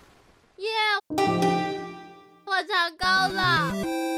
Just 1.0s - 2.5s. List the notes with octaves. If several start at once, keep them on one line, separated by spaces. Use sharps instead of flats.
D#4
G4
F3
D#4 G4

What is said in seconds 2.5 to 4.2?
我成功了。